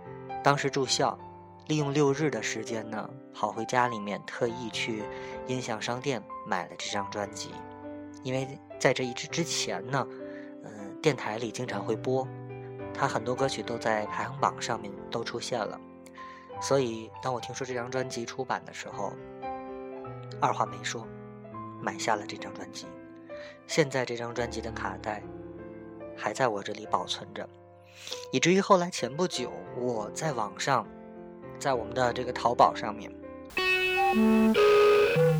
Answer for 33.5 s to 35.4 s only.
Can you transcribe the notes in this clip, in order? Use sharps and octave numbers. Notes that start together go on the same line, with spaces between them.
F#4
G5
A3
G#4 A#4 B4 C#5
D#3 B4